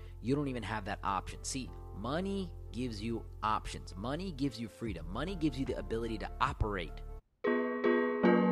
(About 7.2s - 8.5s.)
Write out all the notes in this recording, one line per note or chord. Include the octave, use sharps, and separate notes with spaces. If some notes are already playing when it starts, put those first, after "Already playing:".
B3 F4 G#4 B4
B3 F4 G#4 B4
F#3 A#3 C#4 F4 B4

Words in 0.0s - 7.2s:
You don't even have that option. See, money gives you options. Money gives you freedom. Money gives you the ability to operate